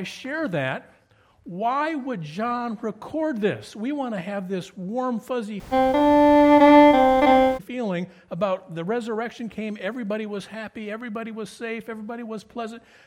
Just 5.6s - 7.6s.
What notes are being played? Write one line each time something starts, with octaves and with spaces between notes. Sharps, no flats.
C4
D4
D4
C4
D4
C4